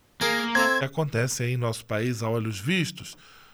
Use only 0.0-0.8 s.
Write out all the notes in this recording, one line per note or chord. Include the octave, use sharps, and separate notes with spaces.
A#3 G#4 A#4 G#5
C4 A4 E5 G#6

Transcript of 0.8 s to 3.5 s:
acontece em nosso país a olhos vistos.